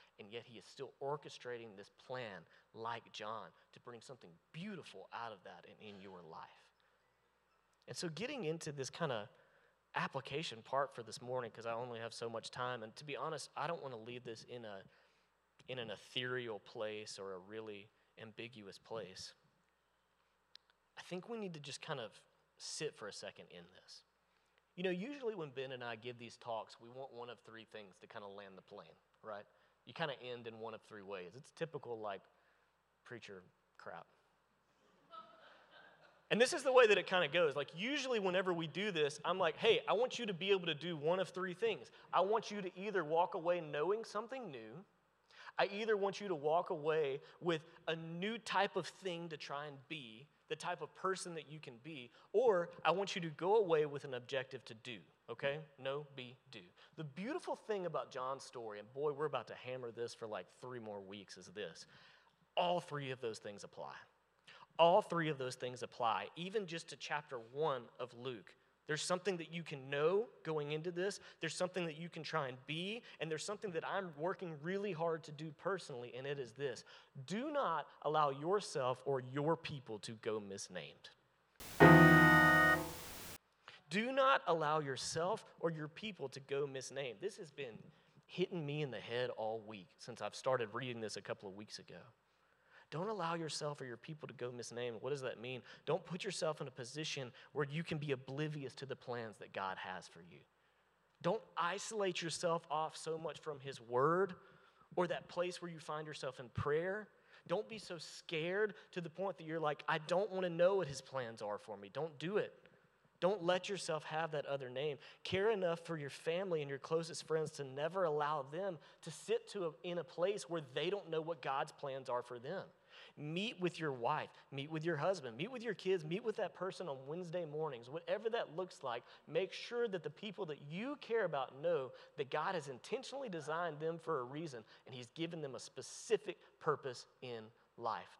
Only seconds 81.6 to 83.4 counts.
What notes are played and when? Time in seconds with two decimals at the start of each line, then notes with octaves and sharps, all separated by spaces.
81.80 E2 D#3 F3 D#5 F#5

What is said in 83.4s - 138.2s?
Do not allow yourself or your people to go misnamed. This has been hitting me in the head all week since I've started reading this a couple of weeks ago. Don't allow yourself or your people to go misnamed. What does that mean? Don't put yourself in a position where you can be oblivious to the plans that God has for you. Don't isolate yourself off so much from His Word or that place where you find yourself in prayer. Don't be so scared to the point that you're like, I don't want to know what His plans are for me. Don't do it. Don't let yourself have that other name. Care enough for your family and your closest friends to never allow them to sit to a, in a place where they don't know what God's plans are for them. Meet with your wife, meet with your husband, meet with your kids, meet with that person on Wednesday mornings, whatever that looks like. Make sure that the people that you care about know that God has intentionally designed them for a reason and He's given them a specific purpose in life.